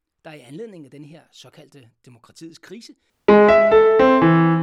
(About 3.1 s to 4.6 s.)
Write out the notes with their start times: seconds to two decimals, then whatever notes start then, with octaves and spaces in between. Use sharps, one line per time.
3.28 G#3
3.48 E5
3.71 A4
3.99 C4
4.22 E3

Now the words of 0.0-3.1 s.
der i anledning af den her såkaldte demokratiets krise,